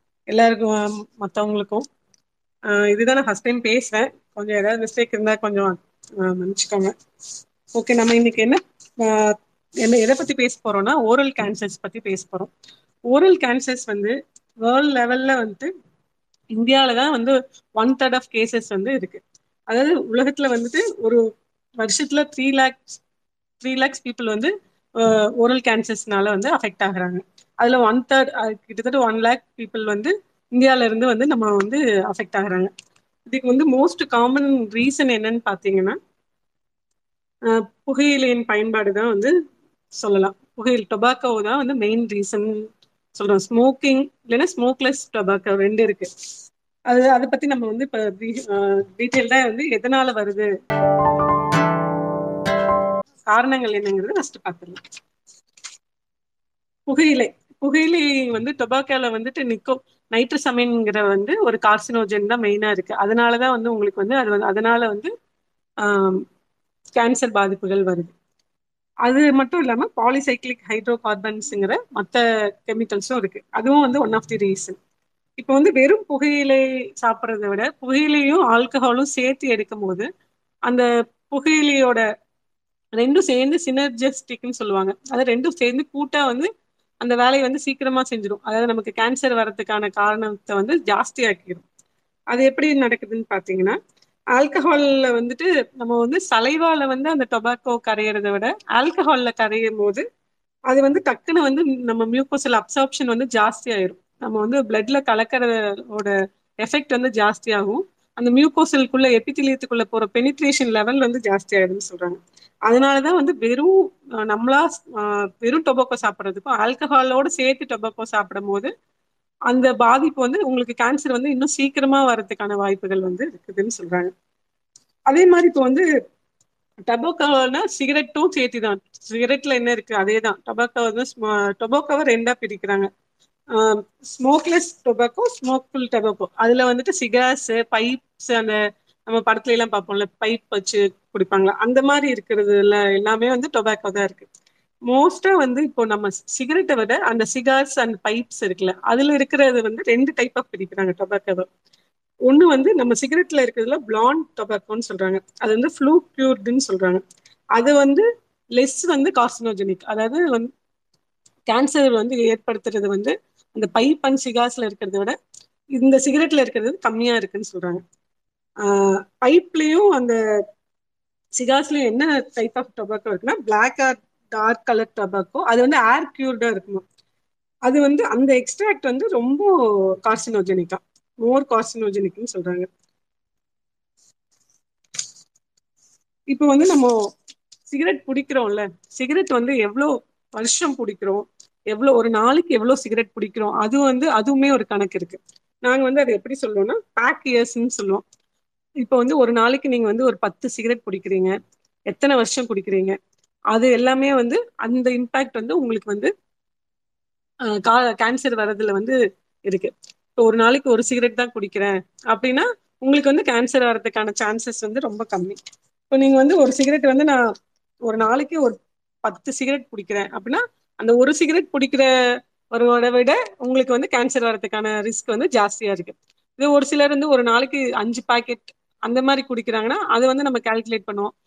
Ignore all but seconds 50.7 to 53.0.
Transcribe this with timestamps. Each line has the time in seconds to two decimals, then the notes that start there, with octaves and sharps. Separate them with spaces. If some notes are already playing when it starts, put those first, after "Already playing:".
Already playing: D3 G3 D4 G4 E5
50.82 D5
50.99 C6
51.05 A5
51.19 D6
51.29 C6
51.52 E3 G3 D4 A4 E5
52.46 G3 E4 C5
52.68 C6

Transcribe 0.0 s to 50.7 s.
எல்லாருக்கும் மற்றவங்களுக்கும் இதுதான் நான் ஃபர்ஸ்ட் டைம் பேசுறேன். கொஞ்சம் ஏதாவது மிஸ்டேக் இருந்தா கொஞ்சம் மன்னிச்சுக்கோங்க. ஓகே நம்ம இன்னைக்கு என்ன என்ன எதை பத்தி பேச போறோம்னா ஓரல் கேன்சர்ஸ் பத்தி பேச போறோம். ஓரல் கேன்சர்ஸ் வந்து வேர்ல்ட் லெவல்ல வந்துட்டு இந்தியாவில தான் வந்து ஒன் தேர்ட் ஆஃப் கேசஸ் வந்து இருக்கு. அதாவது உலகத்துல வந்துட்டு ஒரு வருஷத்துல three lakhs three lakhs people வந்து ஓரல் கேன்சர்ஸ்னால வந்து அஃபெக்ட் ஆகுறாங்க. அதுல ஒன் தேர்ட் கிட்டத்தட்ட ஒன் லேக் பீப்புள் வந்து இந்தியால இருந்து வந்து நம்ம வந்து அஃபெக்ட் ஆகுறாங்க. இதுக்கு வந்து மோஸ்ட் காமன் ரீசன் என்னன்னு பாத்தீங்கன்னா புகையிலையின் பயன்பாடு தான் வந்து சொல்லலாம். புகையில் டொபாக்கோ தான் வந்து மெயின் ரீசன் சொல்றோம் ஸ்மோக்கிங் இல்லைன்னா ஸ்மோக்லெஸ் டொபாக்கோ ரெண்டு இருக்கு. அது அதை பத்தி நம்ம வந்து இப்போ டீட்டெயில்டா வந்து எதனால வருது